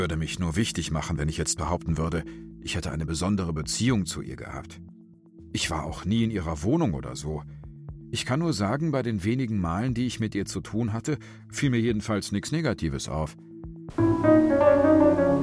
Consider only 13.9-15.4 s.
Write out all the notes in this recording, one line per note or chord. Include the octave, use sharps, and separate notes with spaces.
A#1 E4
A#2 D#4
F#2 C#4
D4
C#4
F#2
D#4
F3 D4
C#4
C#3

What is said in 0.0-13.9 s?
würde mich nur wichtig machen, wenn ich jetzt behaupten würde, ich hätte eine besondere Beziehung zu ihr gehabt. Ich war auch nie in ihrer Wohnung oder so. Ich kann nur sagen, bei den wenigen Malen, die ich mit ihr zu tun hatte, fiel mir jedenfalls nichts Negatives auf.